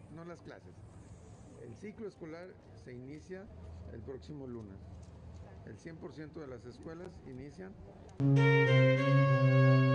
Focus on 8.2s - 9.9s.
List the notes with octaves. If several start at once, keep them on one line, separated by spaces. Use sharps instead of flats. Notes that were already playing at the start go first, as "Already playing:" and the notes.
Already playing: C#3
A#4
C3 C5
C#3 C#5
C3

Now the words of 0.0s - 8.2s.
no las clases. El ciclo escolar se inicia el próximo lunes. El 100% de las escuelas inician,